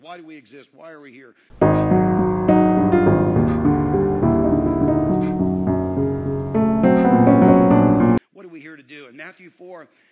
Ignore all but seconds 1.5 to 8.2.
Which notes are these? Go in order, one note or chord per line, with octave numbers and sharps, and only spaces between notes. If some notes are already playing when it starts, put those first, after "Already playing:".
G#1 D#4
F#3
F#3
F#3 D#4
G2
F4
G#1
D#2
D3
G3
D#2 E4
D#4
D3
E4
D3
D#4
F#3
F#2
F#2
C#3
C#3
A3
F#3 C4
B3
A#2
C#4
F#3
C#4
A#1 D4
A#2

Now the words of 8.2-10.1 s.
What are we here to do? In Matthew 4,